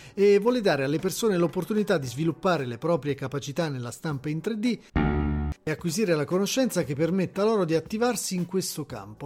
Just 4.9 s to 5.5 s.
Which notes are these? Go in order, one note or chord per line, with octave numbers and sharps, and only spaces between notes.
D2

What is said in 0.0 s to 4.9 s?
e vuole dare alle persone l'opportunità di sviluppare le proprie capacità nella stampa in 3D